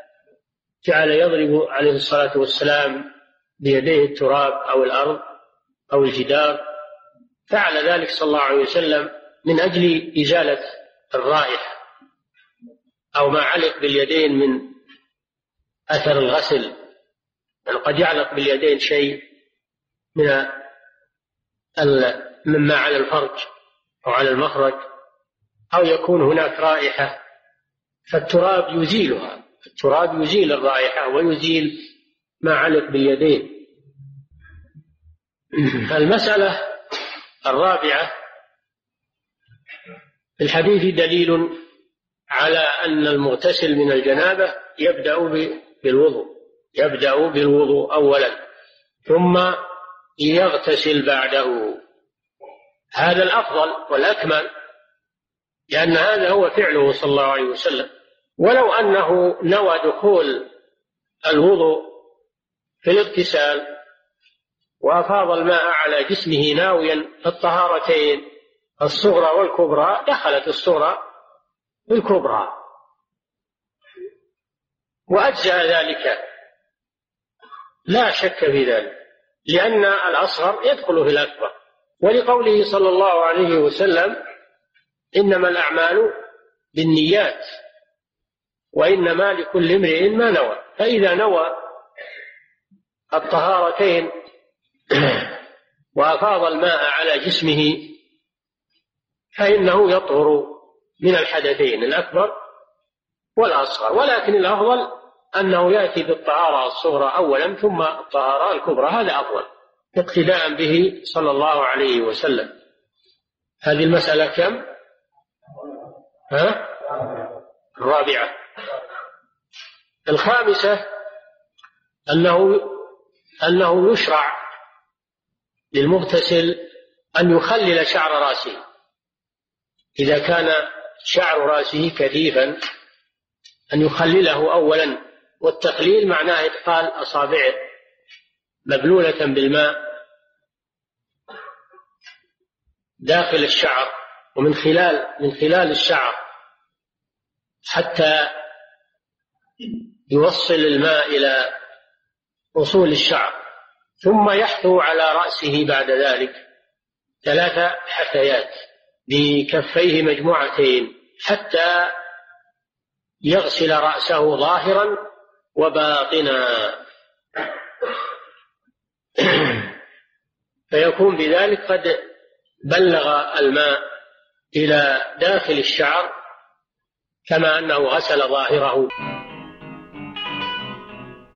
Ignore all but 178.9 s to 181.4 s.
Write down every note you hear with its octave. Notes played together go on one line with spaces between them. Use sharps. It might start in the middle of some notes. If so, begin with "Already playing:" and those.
Already playing: B4
D2 C3 D#3 G3
F2 D#3 G#3
F2 D#3 G#3
G2 D3 F3 G#3
G#4
G2 D3 F3 G#3 B4
B4
C2 B2 G#3
C2 B2 G#3